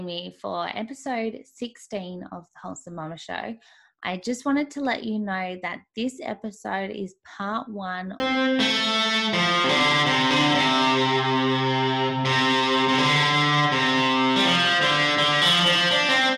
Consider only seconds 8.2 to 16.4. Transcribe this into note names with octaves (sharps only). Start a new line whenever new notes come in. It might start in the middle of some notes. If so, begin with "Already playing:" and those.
Already playing: C4
A3
F3
C3
D3
C3
D3
C3
C3
C3
D3
C3
G3
F3
D3
D3
F3
F3
D4
C4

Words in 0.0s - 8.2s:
me for episode 16 of the Wholesome Mumma Show. I just wanted to let you know that this episode is part one